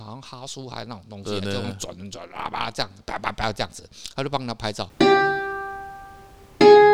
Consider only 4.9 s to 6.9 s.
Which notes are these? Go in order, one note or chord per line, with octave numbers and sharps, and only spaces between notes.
G4
G#4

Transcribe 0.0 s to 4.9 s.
好像哈苏还是那种东西，这种转转啦吧这样，叭叭叭这样子，他就帮他拍照。